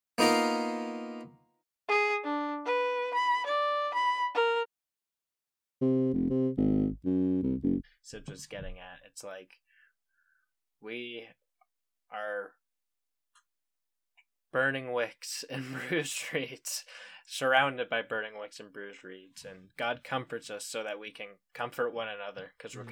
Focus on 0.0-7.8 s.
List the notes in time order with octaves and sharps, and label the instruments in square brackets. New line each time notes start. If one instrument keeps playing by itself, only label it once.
[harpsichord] A#3 B3 D#4 F4 A#4 F5
[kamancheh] G#4
D4
B4
B5
D5
B5
A#4
[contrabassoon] C3
F1
C3
G#1
F#2
C2
F#1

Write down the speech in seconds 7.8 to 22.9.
Sibbes was getting at. It's like we are burning wicks and bruised reeds, surrounded by burning wicks and bruised reeds, and God comforts us so that we can comfort one another because we're Mhm.